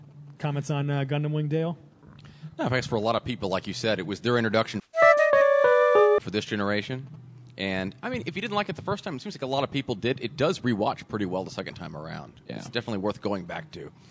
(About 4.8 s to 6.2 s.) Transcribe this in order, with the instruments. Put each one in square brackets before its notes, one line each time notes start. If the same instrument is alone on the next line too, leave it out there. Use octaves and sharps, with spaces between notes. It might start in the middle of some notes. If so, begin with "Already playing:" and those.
[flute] E5
[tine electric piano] D5
[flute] D#5
[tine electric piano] C#5 [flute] D#5
[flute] D5
[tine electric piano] B4
G#4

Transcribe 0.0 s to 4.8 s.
Comments on uh, Gundam Wing Dale? No, I guess for a lot of people, like you said, it was their introduction